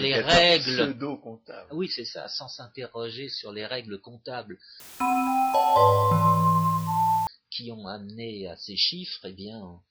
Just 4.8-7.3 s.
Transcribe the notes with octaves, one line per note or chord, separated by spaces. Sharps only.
C4 F#5 B5 E6 D#7
G5
C#5 D#5 F#5 A5 B5
G#2 B4 D5 C6
E3
A5